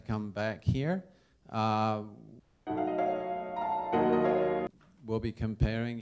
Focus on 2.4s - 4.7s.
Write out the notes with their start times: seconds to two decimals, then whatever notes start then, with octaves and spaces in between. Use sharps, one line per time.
2.67 A2 F#3 A3 D#4 F#5
2.77 F5
2.87 D#5
2.98 C#5 F5
3.56 A#5
3.61 F5 A5
3.92 D#2 D#3 F#3 D#5 F#5
4.13 D#5
4.24 C#5 F5